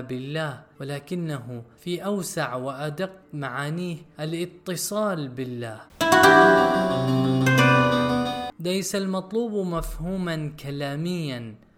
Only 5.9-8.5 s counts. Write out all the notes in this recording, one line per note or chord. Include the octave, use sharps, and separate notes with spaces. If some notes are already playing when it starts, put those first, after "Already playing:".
E4
F#4
E2 E4 G4
F#3
C4
F#3
C3
C4
C3
C3
C5
B3 B4 D5
E2
B3
B3
B3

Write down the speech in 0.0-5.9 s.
بالله ولكنه في أوسع وأدق معانيه الاتصال بالله.